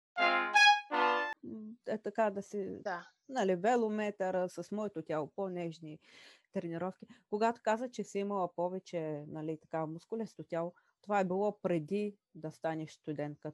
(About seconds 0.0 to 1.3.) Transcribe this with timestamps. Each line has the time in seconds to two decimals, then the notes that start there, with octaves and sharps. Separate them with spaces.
0.17 G#3 C4 F4 F5
0.54 G#5
0.91 B3 D4 F4 A5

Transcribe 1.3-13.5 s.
да. е, така да се да. нали, велометъра с моето тяло, по-нежни тренировки. Когато каза, че си имала повече нали, така, мускулесто тяло, това е било преди да станеш студентка,